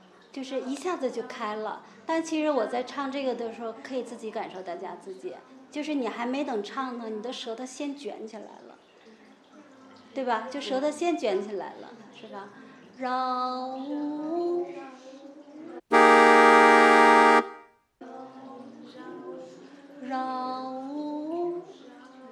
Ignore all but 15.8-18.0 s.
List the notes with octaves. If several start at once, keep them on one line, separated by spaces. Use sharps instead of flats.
A#3 D#4 G4 G#4 A#4